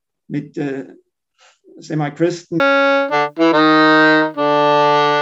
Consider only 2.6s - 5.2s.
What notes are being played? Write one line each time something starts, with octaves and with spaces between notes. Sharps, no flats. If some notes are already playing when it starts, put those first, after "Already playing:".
Already playing: C#4
D3 D4
E3 E4
D#3 D#4
D3 D4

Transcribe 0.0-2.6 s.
mit äh, Semi Christen,